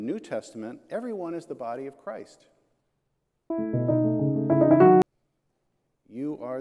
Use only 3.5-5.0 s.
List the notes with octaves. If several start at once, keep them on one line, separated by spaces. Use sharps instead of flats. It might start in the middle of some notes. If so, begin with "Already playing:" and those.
Already playing: E4
A3
B2
B2 D#4
A3
C#3
A3
C#3 E4
D#4
E3 E4
D#3 F#3 F#4